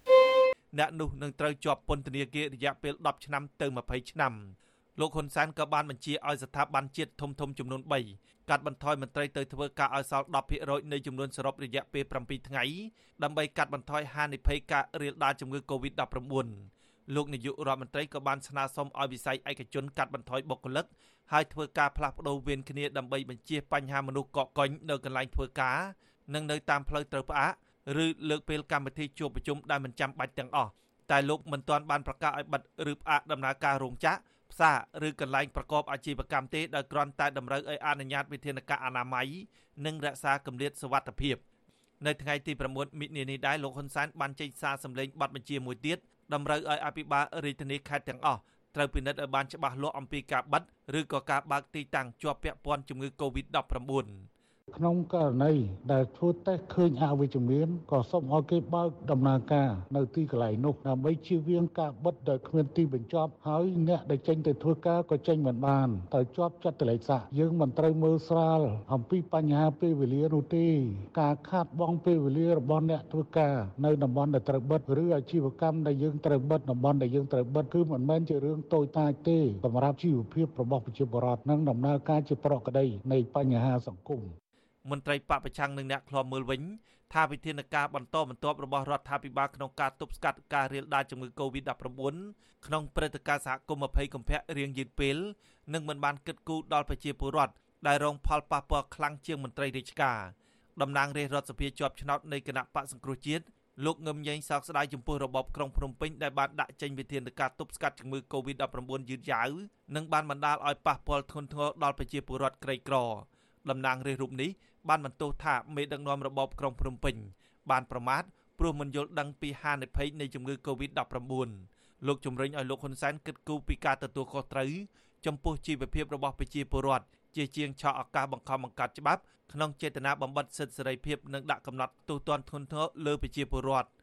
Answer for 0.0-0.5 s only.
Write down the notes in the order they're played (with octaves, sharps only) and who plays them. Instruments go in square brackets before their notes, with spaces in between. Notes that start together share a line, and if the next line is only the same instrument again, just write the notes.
[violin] C5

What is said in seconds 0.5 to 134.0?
អ្នកនោះនឹងត្រូវជាប់ពន្ធនាគាររយៈពេល10ឆ្នាំទៅ20ឆ្នាំ លោកហ៊ុនសែនក៏បានបញ្ជាឲ្យស្ថាប័នជាតិធំធំចំនួន 3កាត់បន្ថយមន្ត្រីទៅធ្វើការឲ្យសល់ 10%នៃចំនួនសរុបរយៈពេល7ថ្ងៃ ដើម្បីកាត់បន្ថយហានិភ័យការរាលដាលជំងឺ Covid-19 លោកនាយករដ្ឋមន្ត្រីក៏បានស្នើសុំឲ្យវិស័យឯកជនកាត់បន្ថយបុគ្គលិកហើយធ្វើការផ្លាស់ប្តូរវេនគ្នាដើម្បីបញ្ជៀសបញ្ហាមនុស្សកកកុញនៅកន្លែងធ្វើការនិងនៅតាមផ្លូវត្រូវផ្អាកឬលើកពេលកម្មវិធីជួបប្រជុំដែលមិនចាំបាច់ទាំងអស់តែលោកមិនទាន់បានប្រកាសឲ្យបិទឬផ្អាកដំណើរការរោងចក្រផ្សារឬកន្លែងប្រកបអាជីវកម្មទេដោយគ្រាន់តែតម្រូវឲ្យអនុញ្ញាតវិធានការអនាម័យនិងរក្សាគម្លាតសុវត្ថិភាព នៅថ្ងៃទី9មិនិនានេះដែរលោកហ៊ុនសែនបានចេញសារសម្លេងប័ណ្ណបញ្ជាមួយទៀត តម្រូវឲ្យអភិបាលរាជធានីខេត្តទាំងអស់ត្រូវពិនិត្យឲ្យបានច្បាស់លាស់អំពីការបិទ ឬក៏ការបើកទីតាំងជាប់ពាក់ព័ន្ធជំងឺ Covid-19 ក្នុងករណីដែលធ្វើតេស្តឃើញអវិជ្ជមានក៏សូមឲ្យគេបើកដំណើរការនៅទីកន្លែងនោះដើម្បីជៀសវាងការបិទដោយគ្មានទីបញ្ចប់ហើយអ្នកដែលចេញទៅធ្វើការក៏ចេញមិនបានត្រូវជាប់ចាត់តលេខសាយើងមិនត្រូវមើលស្រាលអំពីបញ្ហាពេលវេលានោះទេការខាតបង់ពេលវេលារបស់អ្នកធ្វើការនៅតំបន់ដែលត្រូវបិទឬអាជីវកម្មដែលយើងត្រូវបិទតំបន់ដែលយើងត្រូវបិទគឺមិនមែនជារឿងតូចតាចទេសម្រាប់ជីវភាពរបស់ប្រជាពលរដ្ឋនិងដំណើរការជាប្រក្រតីនៃបញ្ហាសង្គមមន្ត្រីបពប្រឆាំងនិងអ្នកឃ្លាំមើលវិញ ថាវិធានការបន្តបន្ទាប់របស់រដ្ឋាភិបាលក្នុងការទប់ស្កាត់ការរាលដាលជំងឺ Covid-19 ក្នុងព្រឹត្តិការណ៍សហគមន៍20កុម្ភៈរៀងយឺតពេល នឹងមិនបានគិតគូរដល់ប្រជាពលរដ្ឋដែលរងផលប៉ះពាល់ខ្លាំងជាងមន្ត្រីរាជការតំណាងរាជរដ្ឋសភាជាប់ឆ្នោតនៃគណៈបកសង្គ្រោះជាតិ លោកងឹមញែងសោកស្ដាយចំពោះរបបក្រុងភ្នំពេញដែលបានដាក់ចេញវិធានការទប់ស្កាត់ជំងឺ Covid-19 យឺតយ៉ាវ និងបានបណ្ដាលឲ្យប៉ះពាល់ធ្ងន់ធ្ងរដល់ប្រជាពលរដ្ឋក្រីក្រតំណាងរាជរូបនេះបានបន្ទោសថាមេដឹកនាំរបបក្រុងភ្នំពេញបានប្រមាថ ព្រោះមិនយល់ដឹងពីហានិភ័យនៃជំងឺ Covid-19 លោកជំរិញឲ្យលោកហ៊ុនសែនគិតគូរពីការទទួលខុសត្រូវចំពោះជីវភាពរបស់ប្រជាពលរដ្ឋជាជាងឆក់ឱកាសបង្ខំបង្កាត់ច្បាប់ក្នុងចេតនាបំបត្តិសិទ្ធិសេរីភាពនិងដាក់កំណត់ទោសទណ្ឌធ្ងន់ធ្ងរលើប្រជាពលរដ្ឋ